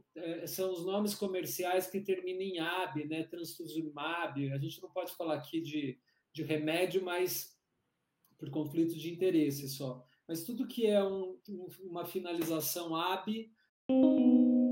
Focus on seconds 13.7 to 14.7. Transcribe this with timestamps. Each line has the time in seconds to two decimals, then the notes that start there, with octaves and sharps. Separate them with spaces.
13.89 C4
14.03 D#4
14.18 B3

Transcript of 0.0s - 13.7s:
É, são os nomes comerciais que terminam em AB, né? Transfusumab. A gente não pode falar aqui de, de remédio, mas por conflito de interesse só. Mas tudo que é um, uma finalização AB